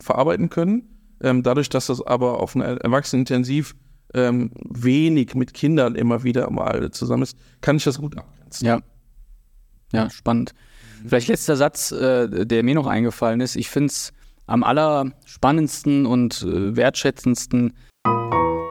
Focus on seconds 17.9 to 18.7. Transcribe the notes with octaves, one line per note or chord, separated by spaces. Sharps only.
A#2 B5 D#6
E2 A#5 C#6